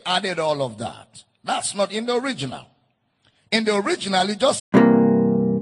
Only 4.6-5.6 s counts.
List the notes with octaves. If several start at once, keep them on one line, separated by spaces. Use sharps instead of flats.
G2 C3 E3 G#3 A#3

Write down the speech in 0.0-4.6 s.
added all of that. That's not in the original. In the original, you just